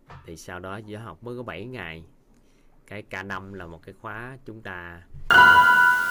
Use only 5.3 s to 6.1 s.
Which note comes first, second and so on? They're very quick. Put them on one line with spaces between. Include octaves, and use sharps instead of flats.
F6 F#6 B5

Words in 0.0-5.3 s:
Thì sau đó giữa học mới có 7 ngày cái K5 là một cái khóa chúng ta